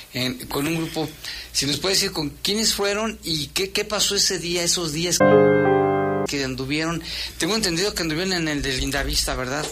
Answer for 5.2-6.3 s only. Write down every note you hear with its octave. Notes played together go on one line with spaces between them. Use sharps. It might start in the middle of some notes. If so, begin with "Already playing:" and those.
Already playing: G2 D3 G3 C5
G#4
G4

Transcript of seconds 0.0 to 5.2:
en- con un grupo, si nos puede decir con quiénes fueron y qué, qué pasó ese día, esos días